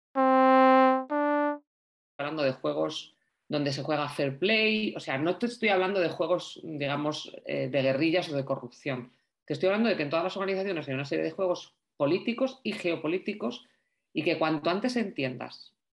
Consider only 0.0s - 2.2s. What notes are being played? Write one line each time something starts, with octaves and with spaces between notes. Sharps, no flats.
C4
D4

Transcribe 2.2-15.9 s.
hablando de juegos donde se juega fair play, o sea, no te estoy hablando de juegos, digamos, eh, de guerrillas o de corrupción. Te estoy hablando de que en todas las organizaciones hay una serie de juegos políticos y geopolíticos y que cuanto antes entiendas